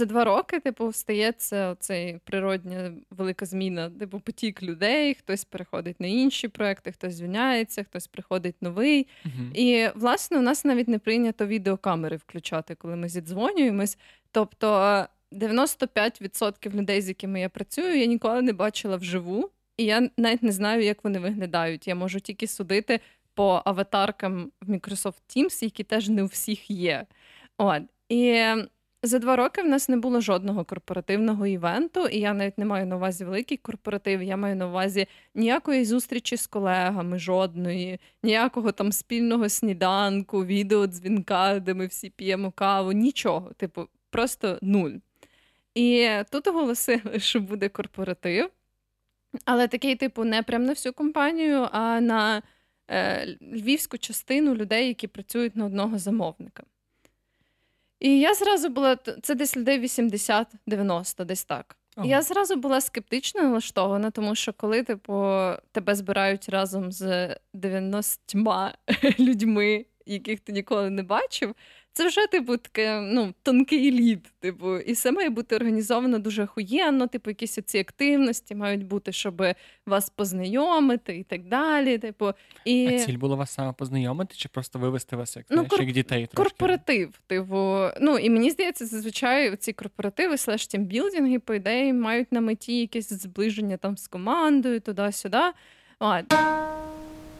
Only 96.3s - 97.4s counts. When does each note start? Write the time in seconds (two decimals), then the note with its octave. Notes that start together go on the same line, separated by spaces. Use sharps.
96.31 D#4